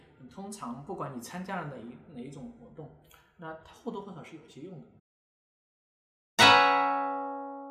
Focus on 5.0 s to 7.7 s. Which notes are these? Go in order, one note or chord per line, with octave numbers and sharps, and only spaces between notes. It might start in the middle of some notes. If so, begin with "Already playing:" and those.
C#4 B4 E5 F#5 A#5